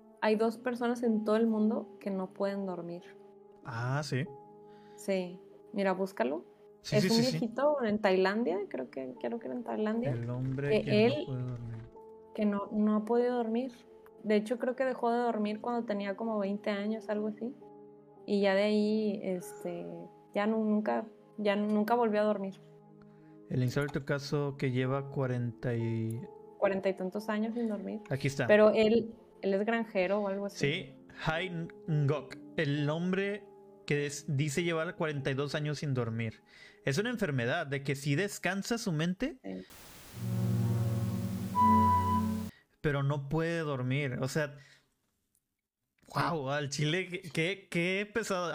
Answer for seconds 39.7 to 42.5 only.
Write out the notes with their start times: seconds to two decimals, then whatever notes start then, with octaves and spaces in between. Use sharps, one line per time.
40.13 G2 A#2 F#3
41.55 F#2 F#3 A3 B5